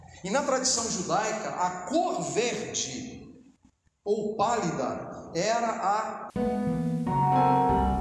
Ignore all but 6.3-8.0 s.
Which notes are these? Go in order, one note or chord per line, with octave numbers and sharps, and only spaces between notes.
G#3 A3 B3
E3 A#3
C#3 F#3 B3 F#4 A#5
C4 A4 A#4 G#5
F#1 C2 C3 G3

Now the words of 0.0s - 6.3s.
E na tradição judaica, a cor verde ou pálida era a